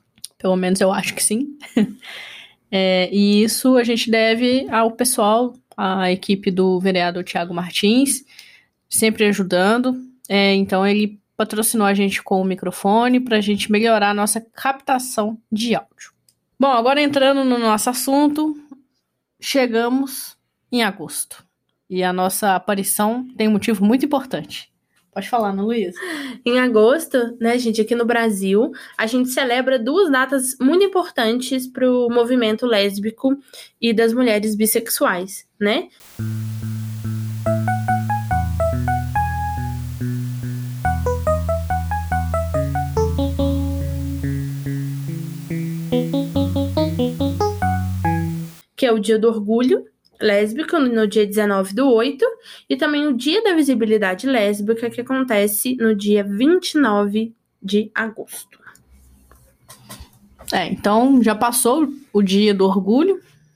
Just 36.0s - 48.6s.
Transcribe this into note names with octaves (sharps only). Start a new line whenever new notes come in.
A2
A2
A2
A2 E5
F#5
A2 F#5
G#5
E2 F#5
E5
B2
F#5
E2 G#5
B2
B2
B2
E2 F#5
B4
E2 D#5
E5
E2 F#5
G#5
E2 F#5
E5
C#3 D#5
F#5
E2 A4
C#4
E2 C#4
C#3
C#3
C#3
E3
E3
E3 B3
C#4
F#2 C#4
C#4
E3 D#4
B3
F#2 C#4
G#4
F#2 F#5
E3 G#5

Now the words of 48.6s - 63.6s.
Que é o Dia do Orgulho lésbica no dia 19 do 8 e também o Dia da Visibilidade Lésbica que acontece no dia 29 de agosto. É, então já passou o Dia do Orgulho,